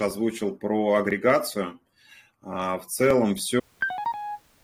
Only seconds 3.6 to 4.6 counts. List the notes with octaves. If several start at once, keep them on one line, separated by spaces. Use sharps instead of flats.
G6
F#5
G#5
A#5
G#5